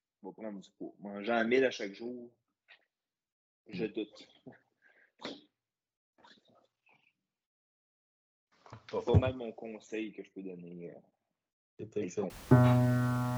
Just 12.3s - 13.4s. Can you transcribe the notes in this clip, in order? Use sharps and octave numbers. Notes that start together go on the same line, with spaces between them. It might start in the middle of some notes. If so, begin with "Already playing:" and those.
B2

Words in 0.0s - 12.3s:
Tu vas prendre du poids. Mangeant 1000 à chaque jour, je doute. Pas C'est faux. pas mal mon conseil que je peux donner. euh, C'est excellent.